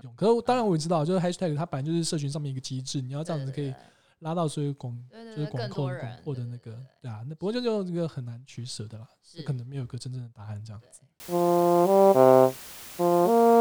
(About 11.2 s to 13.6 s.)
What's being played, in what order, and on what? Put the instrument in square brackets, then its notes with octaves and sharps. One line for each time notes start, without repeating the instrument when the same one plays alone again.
[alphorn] F3
G3
C3
F3
A#3